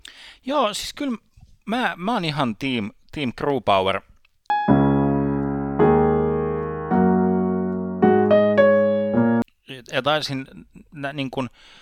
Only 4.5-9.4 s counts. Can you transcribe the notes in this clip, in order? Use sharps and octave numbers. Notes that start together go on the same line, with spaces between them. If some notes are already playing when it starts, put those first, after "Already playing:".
Already playing: G#5
C#2 C#3 G#3
D#2 D#3 G#3 G#4
F#2 F#3 A#3 F#4
G#2 G#3 F#4
D#5
C#5
A#2 A#3